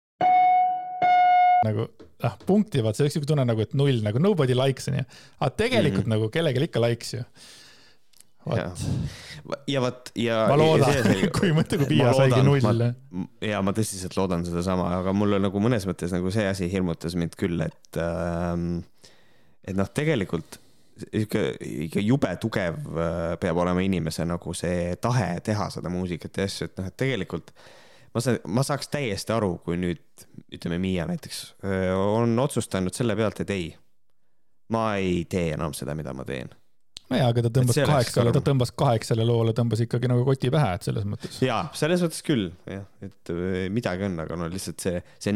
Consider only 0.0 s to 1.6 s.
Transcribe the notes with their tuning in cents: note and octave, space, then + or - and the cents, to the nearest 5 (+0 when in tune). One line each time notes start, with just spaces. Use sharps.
F#5 -15
F#5 -40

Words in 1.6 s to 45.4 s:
nagu ah punkti, vaat see oleks siuke tunne nagu, et null nagu nobody likes onju. aga tegelikult mm -hmm. nagu kellelgi ikka likes ju ja vot ja. ma loodan, kui mõtle, kui Piia saigi null. ja ma tõsiselt loodan sedasama, aga mulle nagu mõnes mõttes nagu see asi hirmutas mind küll, et ähm,, et noh, tegelikult ikka, ikka jube tugev äh, peab olema inimese nagu see tahe teha seda muusikat ja asju, et noh, et tegelikult ma saan, ma saaks täiesti aru, kui nüüd ütleme, Miia näiteks on otsustanud selle pealt, et ei, ma ei tee enam seda, mida ma teen nojaa, aga ta tõmbas kaheksale, ta tõmbas kaheksale loole, tõmbas ikkagi nagu koti pähe, et selles mõttes. jaa, selles mõttes küll, jah, et midagi on, aga no lihtsalt see, see